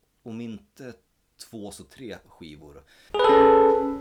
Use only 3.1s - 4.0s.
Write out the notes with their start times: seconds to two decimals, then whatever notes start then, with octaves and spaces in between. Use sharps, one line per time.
3.14 G#4
3.19 B4
3.24 A4
3.29 C#4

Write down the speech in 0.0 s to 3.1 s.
om inte två så tre skivor.